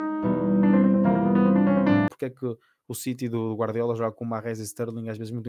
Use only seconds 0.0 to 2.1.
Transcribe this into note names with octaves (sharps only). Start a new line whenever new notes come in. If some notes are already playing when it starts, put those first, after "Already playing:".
Already playing: G#3 C#4 D#4
E2 B2 G3 B3
D4
C4
C4
C4
F2 C3 E3 G3 A#3
A#3
B3
B3
C4
D4
C#4
C4
A2 F3 A3 C#4 D4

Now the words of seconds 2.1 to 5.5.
Porque é que o City do Guardiola joga com Mahrez e Sterling às vezes muito